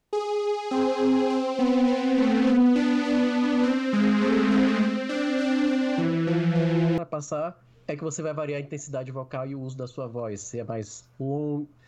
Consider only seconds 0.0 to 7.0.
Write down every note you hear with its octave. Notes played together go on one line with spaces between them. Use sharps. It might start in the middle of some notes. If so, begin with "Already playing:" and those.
G#4
C4
C4
B3
B3
A3
B3
D4
D4
C4
G#3
A3
C4
C4
D4
D4
D4
E3
F3
E3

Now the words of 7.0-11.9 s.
ela quer passar é que você vai variar a intensidade vocal e o uso da sua voz se é mais longo